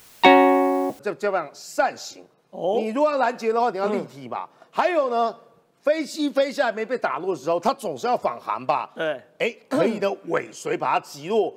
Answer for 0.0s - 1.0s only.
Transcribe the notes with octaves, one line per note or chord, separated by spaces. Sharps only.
C#4 F#4 A#5